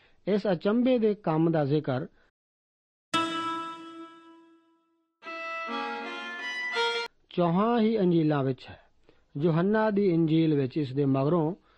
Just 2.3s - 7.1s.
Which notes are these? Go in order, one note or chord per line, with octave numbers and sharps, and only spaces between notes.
E4
E4
A#3 C#4
F4
B5
A#4 F5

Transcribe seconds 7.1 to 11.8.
ਚੌਹਾਂ ਹੀ ਅੰਜੀਲਾਂ ਵਿੱਚ ਹੈ। ਯੋਹੰਨਾ ਦੀ ਇੰਜੀਲ ਵਿੱਚ ਇਸ ਦੇ ਮਗਰੋਂ